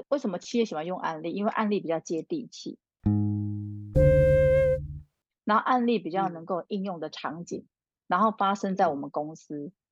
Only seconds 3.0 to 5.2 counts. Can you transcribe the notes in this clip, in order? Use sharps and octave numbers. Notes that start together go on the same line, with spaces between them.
G#2
F1 C#2 D3 C5